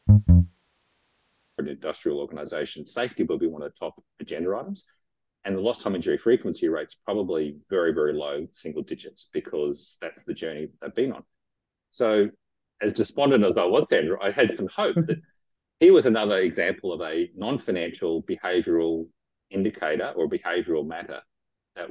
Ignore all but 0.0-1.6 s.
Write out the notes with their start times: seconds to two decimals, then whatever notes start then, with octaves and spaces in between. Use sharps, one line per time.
0.09 G#2
0.29 F2